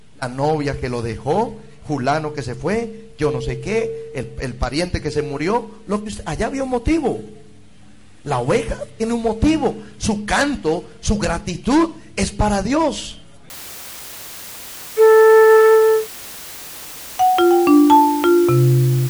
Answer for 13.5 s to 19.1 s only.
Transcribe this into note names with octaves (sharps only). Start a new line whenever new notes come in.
A4
F#5
F4
G5
D4
A5
F4
C3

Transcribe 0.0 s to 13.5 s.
la novia que lo dejó, Julano que se fue, yo no sé qué, el, el pariente que se murió. Lo que usted- allá había un motivo. La oveja tiene un motivo. Su canto, su gratitud es para Dios.